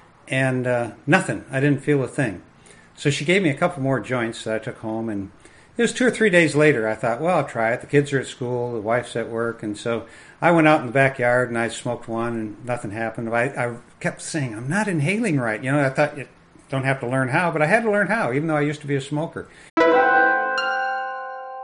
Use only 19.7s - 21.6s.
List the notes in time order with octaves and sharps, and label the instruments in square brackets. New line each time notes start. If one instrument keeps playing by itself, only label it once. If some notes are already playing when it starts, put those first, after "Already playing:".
[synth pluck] E4 B4
[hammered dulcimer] C5 F#5 G5
[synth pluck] F6